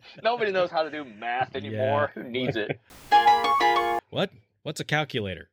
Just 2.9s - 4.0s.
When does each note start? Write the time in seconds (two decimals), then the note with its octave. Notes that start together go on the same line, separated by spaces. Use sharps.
3.11 A#3 F4 G#4 G#5
3.27 B5
3.44 C#6
3.60 A#3 F4 G#4 B5
3.76 C#6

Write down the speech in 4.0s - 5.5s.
what? What's a calculator?